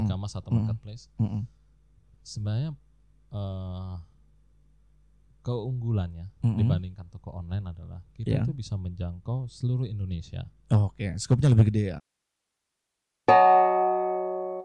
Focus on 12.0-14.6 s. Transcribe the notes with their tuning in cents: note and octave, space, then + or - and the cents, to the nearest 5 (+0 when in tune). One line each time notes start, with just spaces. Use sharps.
F#3 +0 D#5 +0 A5 -45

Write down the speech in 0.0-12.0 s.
E-commerce atau Mm. marketplace. Mm-mm. Sebenarnya eh, keunggulannya Mm-mm. dibandingkan toko online adalah kita Iya. itu bisa menjangkau seluruh Indonesia Oh, Oke, skopnya lebih gede ya.